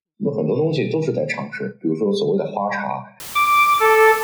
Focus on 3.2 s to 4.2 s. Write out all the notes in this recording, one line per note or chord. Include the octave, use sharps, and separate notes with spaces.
D6
A4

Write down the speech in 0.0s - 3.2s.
有很多东西都是在尝试，比如说所谓的花茶，